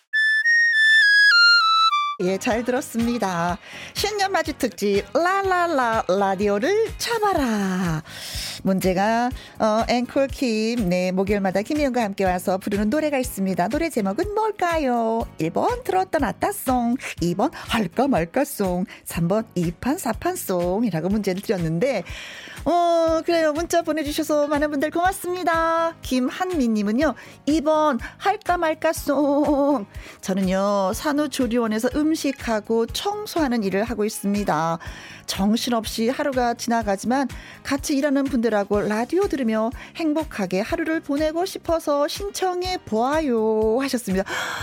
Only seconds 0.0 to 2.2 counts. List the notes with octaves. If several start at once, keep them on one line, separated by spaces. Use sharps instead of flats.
A6
A#6
A6
G#6
F6
E6
D6